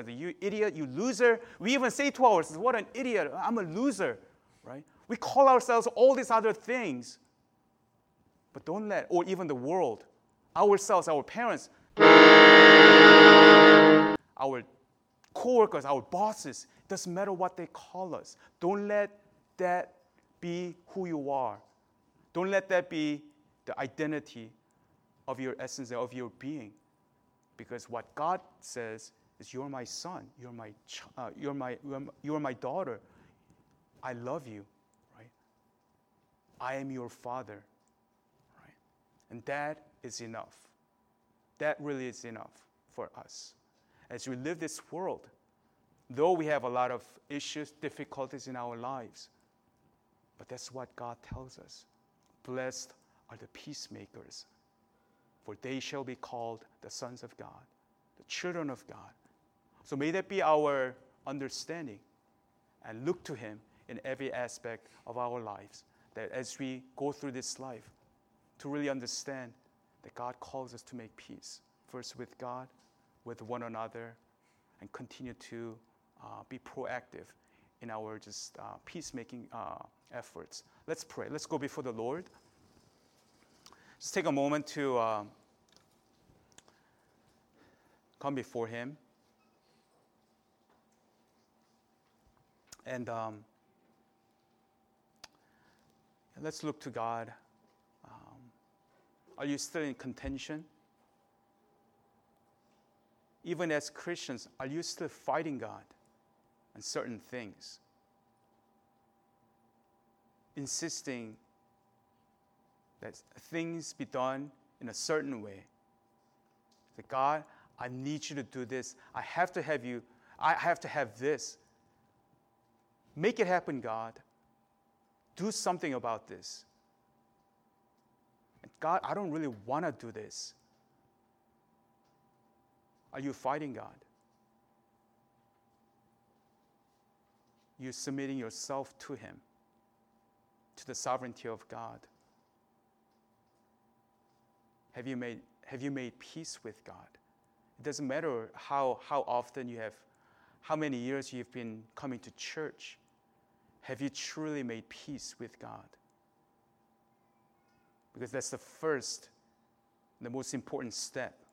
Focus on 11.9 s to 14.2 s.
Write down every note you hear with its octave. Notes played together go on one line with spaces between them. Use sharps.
D#3 E3 G#3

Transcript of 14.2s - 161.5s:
our coworkers, our bosses, doesn't matter what they call us. Don't let that be who you are. Don't let that be the identity of your essence, of your being. Because what God says is, You're my son, you're my, uh, you're my, you're my daughter. I love you, right? I am your father, right? And that is enough. That really is enough for us. As we live this world, though we have a lot of issues, difficulties in our lives, but that's what God tells us. Blessed are the peacemakers, for they shall be called the sons of God, the children of God. So may that be our understanding and look to Him in every aspect of our lives. That as we go through this life, to really understand that God calls us to make peace, first with God, with one another, and continue to uh, be proactive in our just uh, peacemaking uh, efforts. Let's pray. Let's go before the Lord. Just take a moment to uh, come before Him. And um, let's look to God. Are you still in contention? Even as Christians, are you still fighting God on certain things? Insisting that things be done in a certain way. That God, I need you to do this. I have to have you, I have to have this. Make it happen, God. Do something about this. And God, I don't really want to do this. Are you fighting God? You're submitting yourself to Him, to the sovereignty of God. Have you made, have you made peace with God? It doesn't matter how, how often you have, how many years you've been coming to church. Have you truly made peace with God? because that's the first, the most important step